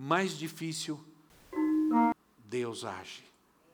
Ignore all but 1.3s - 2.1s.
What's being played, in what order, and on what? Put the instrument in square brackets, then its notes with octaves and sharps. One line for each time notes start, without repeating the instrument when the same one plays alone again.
[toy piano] D#4 F#4
[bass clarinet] A#3 [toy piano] A#4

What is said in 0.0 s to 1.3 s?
mais difícil,